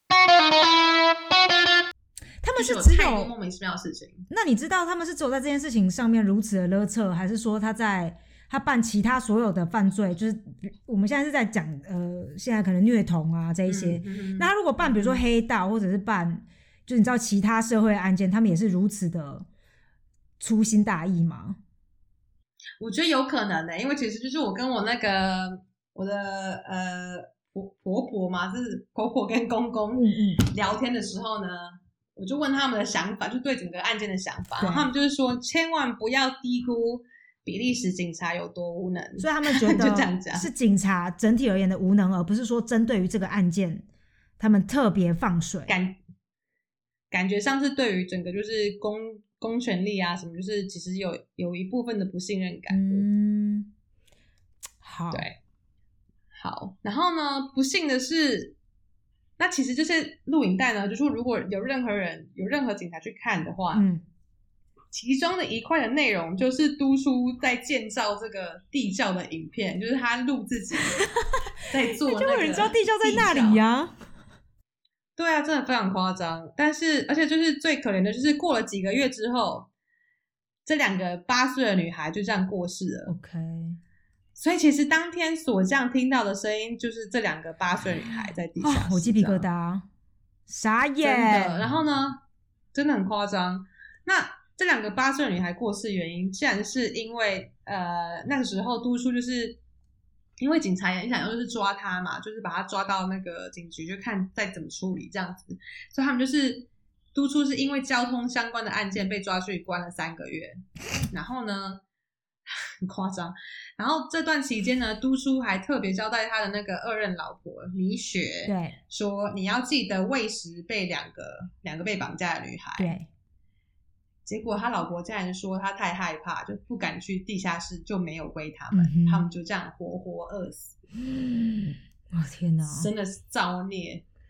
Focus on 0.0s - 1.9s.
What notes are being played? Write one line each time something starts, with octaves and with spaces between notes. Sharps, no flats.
F#4
F4
D#4
D#4
E4
F#4
F4
F4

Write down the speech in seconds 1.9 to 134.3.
他们就是有只太多有莫名其妙的事情。那你知道他们是只有在这件事情上面如此的勒策，还是说他在他办其他所有的犯罪，就是我们现在是在讲呃，现在可能虐童啊这一些。嗯嗯嗯那他如果办比如说黑道，或者是办就你知道其他社会案件，他们也是如此的粗心大意吗？我觉得有可能的、因为其实就是我跟我那个我的呃婆婆婆嘛，就是婆婆跟公公聊天的时候呢，我就问他们的想法，就对整个案件的想法，他们就是说，千万不要低估比利时警察有多无能。所以他们觉得是警察整体而言的无能，而不是说针对于这个案件他们特别放水。感感觉上是对于整个就是公公权力啊什么，就是其实有有一部分的不信任感。嗯，好，对，好，然后呢，不幸的是，那其实这些录影带呢，就说如果有任何人有任何警察去看的话，嗯，其中的一块的内容就是都叔在建造这个地窖的影片，就是他录自己在做那个。就有人知道地窖在那里呀、对啊，真的非常夸张。但是，而且就是最可怜的，就是过了几个月之后，这两个八岁的女孩就这样过世了。OK，所以，其实当天锁匠听到的声音，就是这两个八岁的女孩在地下我鸡皮疙瘩，傻眼。的。然后呢，真的很夸张。那这两个八岁女孩过世原因，竟然是因为呃那个时候督促就是因为警察也很想要就是抓他嘛，就是把他抓到那个警局，就看再怎么处理这样子。所以他们就是督促是因为交通相关的案件被抓去关了三个月，然后呢。很夸张，然后这段期间呢，都叔还特别交代他的那个二任老婆米雪，对说你要记得喂食被两个两个被绑架的女孩。对，结果他老婆竟然说他太害怕，就不敢去地下室，就没有喂他们，嗯他们就这样活活饿死，哦天哪，真的是造孽